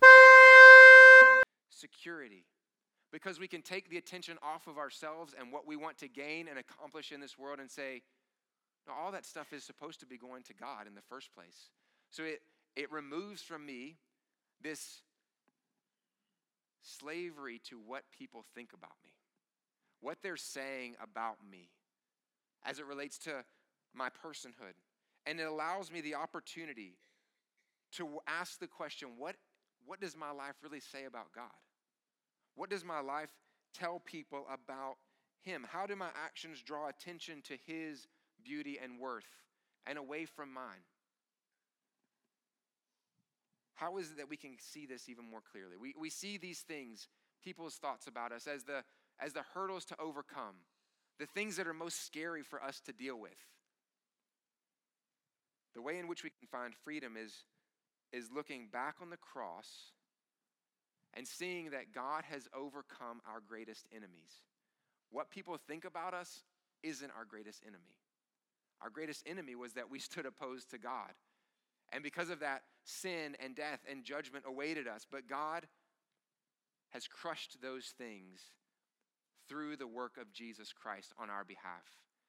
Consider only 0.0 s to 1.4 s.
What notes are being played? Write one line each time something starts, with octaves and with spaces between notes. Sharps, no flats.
C5